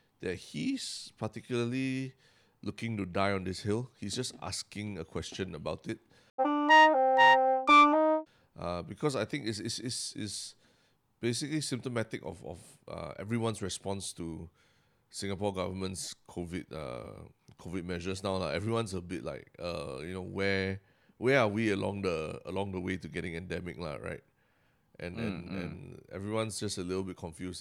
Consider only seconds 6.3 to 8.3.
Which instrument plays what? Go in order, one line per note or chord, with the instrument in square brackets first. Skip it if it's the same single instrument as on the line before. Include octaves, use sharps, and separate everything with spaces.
[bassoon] C4
D4
[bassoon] D#4 [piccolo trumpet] A#5
[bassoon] C4
[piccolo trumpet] A#5
[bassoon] D4 [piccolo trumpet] D6
[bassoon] D#4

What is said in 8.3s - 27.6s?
uh, because I think it's it's, it's, it's basically symptomatic of of uh, everyone's response to Singapore government's COVID uh, COVID measures now. Like everyone's a bit like uh, you know where where are we along the along the way to getting endemic, lah, right? and and, and everyone's just a little bit confused.